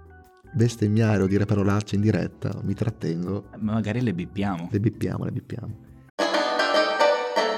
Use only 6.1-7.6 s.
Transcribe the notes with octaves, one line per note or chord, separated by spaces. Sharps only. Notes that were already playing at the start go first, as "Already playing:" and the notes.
D#3 E4 F#4 G#4 G#5
B3 D4 D#4 A#4
D4 F4 G4 E5 G5
D#4 G4 A4 D#5
B4 D5 F#5 A5 A#5
A#3 D4 A4 E5 A#5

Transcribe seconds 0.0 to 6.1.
bestemmiare o dire parolacce in diretta, mi trattengo. Ma Magari le bippiamo. Le bippiamo, le bippiamo.